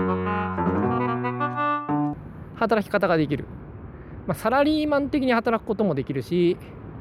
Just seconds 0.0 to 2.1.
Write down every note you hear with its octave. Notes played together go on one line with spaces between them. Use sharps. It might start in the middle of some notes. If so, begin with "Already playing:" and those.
Already playing: F#2
F#3
G#3
F2
F#2
G#2
B2
A#3
B3
A#3
B3
D4
D4
D3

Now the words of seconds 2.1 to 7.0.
働き方ができる、まあ、サラリーマン的に働くこともできるし